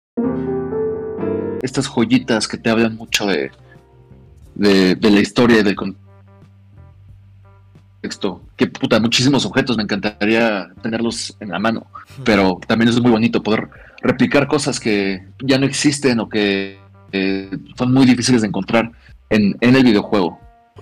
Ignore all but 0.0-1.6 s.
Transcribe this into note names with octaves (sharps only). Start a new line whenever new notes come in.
A#3
E2 C3 E3 C4
G4
A4
A4
G2 D3 F3 A#3 E4 A4
A#4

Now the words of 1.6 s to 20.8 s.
estas joyitas que te hablan mucho de, de, de la historia y del contexto texto. Que puta, muchísimos objetos, me encantaría tenerlos en la mano, pero también es muy bonito poder replicar cosas que ya no existen o que eh, son muy difíciles de encontrar en, el videojuego.